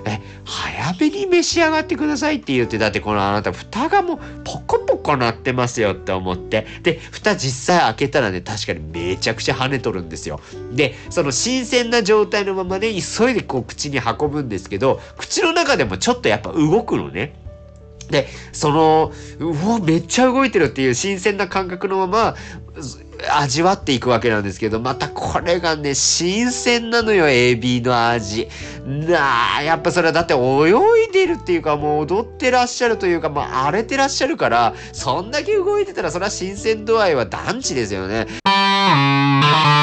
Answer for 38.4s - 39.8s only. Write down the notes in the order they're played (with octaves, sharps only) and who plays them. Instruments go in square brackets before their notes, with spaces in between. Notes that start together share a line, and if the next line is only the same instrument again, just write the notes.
[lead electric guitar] G3
C#3
D3
D#3
D3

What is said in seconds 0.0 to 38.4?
え、早めに召し上がってくださいって言って、だってこのあなた蓋がもうポコポコ個なってますよって思って。で、蓋実際開けたらね、確かにめちゃくちゃ跳ねとるんですよ。で、その新鮮な状態のままね、急いでこう口に運ぶんですけど、口の中でもちょっとやっぱ動くのね。で、その、うわ、めっちゃ動いてるっていう新鮮な感覚のまま、味わっていくわけなんですけど、またこれがね、新鮮なのよ、エビの味。なあ、やっぱそれはだって泳いでるっていうか、もう踊ってらっしゃるというか、もう荒れてらっしゃるから、そんだけ動いてたら、それは新鮮度合いは団地ですよね。